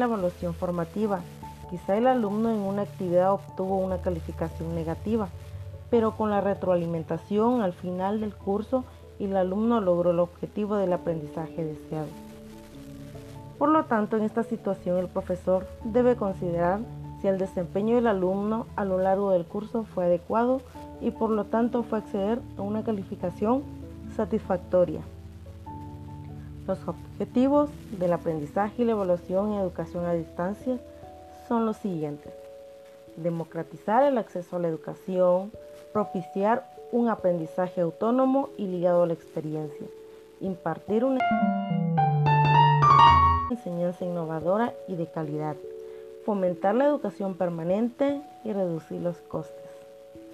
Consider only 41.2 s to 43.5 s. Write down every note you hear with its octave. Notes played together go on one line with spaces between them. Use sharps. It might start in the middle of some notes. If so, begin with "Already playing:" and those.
Already playing: F5
A3
G3
E3
D3 G5
A5
A5
A#5
C#3 D6
C#6
A#5
E2 C#6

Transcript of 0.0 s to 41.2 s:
la evaluación formativa, quizá el alumno en una actividad obtuvo una calificación negativa, pero con la retroalimentación al final del curso el alumno logró el objetivo del aprendizaje deseado. Por lo tanto, en esta situación el profesor debe considerar si el desempeño del alumno a lo largo del curso fue adecuado y por lo tanto fue acceder a una calificación satisfactoria. Los objetivos del aprendizaje y la evaluación en educación a distancia son los siguientes. Democratizar el acceso a la educación, propiciar un aprendizaje autónomo y ligado a la experiencia, impartir una